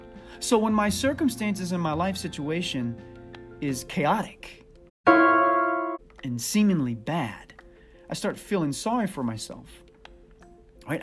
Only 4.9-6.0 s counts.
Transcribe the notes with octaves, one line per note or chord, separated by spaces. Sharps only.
E4 F4 C#5 F5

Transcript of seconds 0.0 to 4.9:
So when my circumstances and my life situation is chaotic